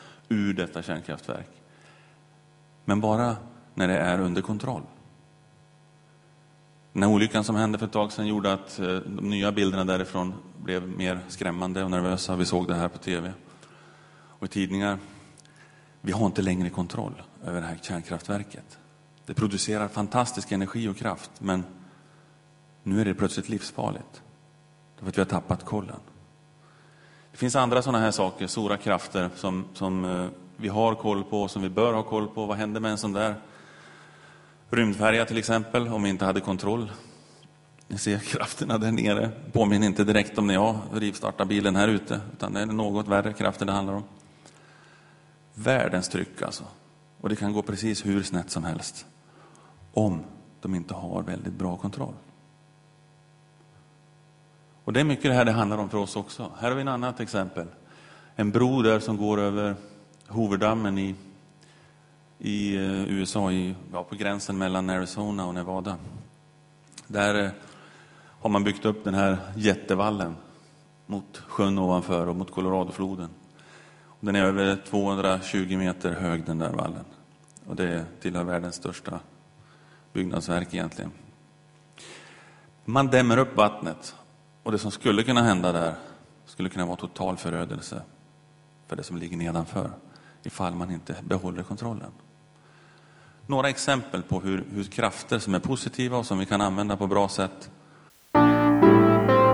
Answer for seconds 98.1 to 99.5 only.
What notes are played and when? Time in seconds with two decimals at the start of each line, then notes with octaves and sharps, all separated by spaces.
98.35 A#1 D4
98.82 A2 G3 E4
99.28 C4